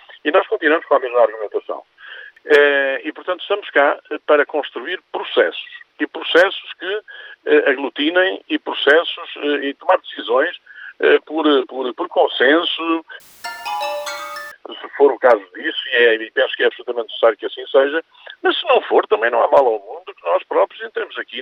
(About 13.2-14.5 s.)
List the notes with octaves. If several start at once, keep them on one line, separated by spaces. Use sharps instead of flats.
F5 A#5 F6 A6
G#5 A#5 B5 D6
D5 A5 D6
C#6 D6 F6 G6 B6 C#7
D6 D#6
A6